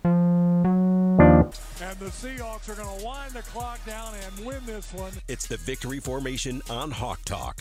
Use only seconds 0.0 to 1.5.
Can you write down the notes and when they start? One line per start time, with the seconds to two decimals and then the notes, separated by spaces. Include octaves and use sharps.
0.05 F3
0.64 F#3
1.19 D#2 F3 D4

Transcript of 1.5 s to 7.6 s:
and the Seahawks are going to wind the clock down and win this one. It's the victory formation on Hawk Talk.